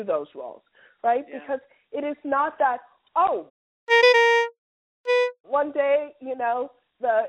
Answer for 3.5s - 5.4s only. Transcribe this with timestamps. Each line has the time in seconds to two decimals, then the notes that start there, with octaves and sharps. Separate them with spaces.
3.90 A#4
4.03 B4
4.14 A#4
5.08 B4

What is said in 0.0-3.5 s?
those roles, right? Yeah. Because it is not that, oh,